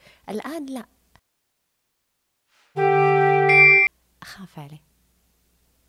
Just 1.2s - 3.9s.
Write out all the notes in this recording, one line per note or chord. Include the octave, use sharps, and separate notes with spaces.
D3 G4
C7 D7